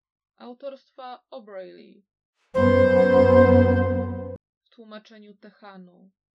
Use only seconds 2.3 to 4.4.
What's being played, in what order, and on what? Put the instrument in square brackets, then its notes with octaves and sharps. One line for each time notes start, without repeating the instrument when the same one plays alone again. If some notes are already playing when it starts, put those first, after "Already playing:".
[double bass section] F#2 B3 [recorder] C5